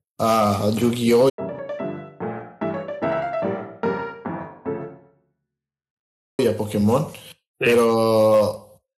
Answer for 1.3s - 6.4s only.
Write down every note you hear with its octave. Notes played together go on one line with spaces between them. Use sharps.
F1 E2 C#3 G3 A#3 E5
D5
C#5
D5
G2 D3 F3 E5
A#1 A#2 A3
G2 E3 A3 E5
C#5
D5
C#2 C#3 E3 A#3 E5
E5
F5
E5
A#1 A2 G3 A#3 D5
F2 C#3 G3 A#3 A#4
G1 F2 E3
D2 C#3 F3 A3 A4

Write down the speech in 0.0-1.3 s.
a Yu-Gi-Oh!